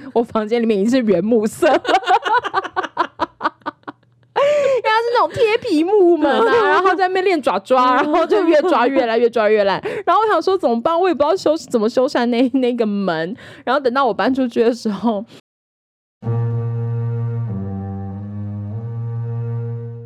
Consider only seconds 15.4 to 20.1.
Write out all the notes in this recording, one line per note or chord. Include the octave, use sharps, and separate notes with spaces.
A#2
A#2
G2
G#2
A#2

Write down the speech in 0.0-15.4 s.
我房间里面已经是原木色了。因为它是那种贴皮木门啊，然后在那边练爪抓，然后就越抓越烂，越抓越烂。然后我想说怎么办，我也不知道修怎么修缮那那个门。然后等到我搬出去的时候，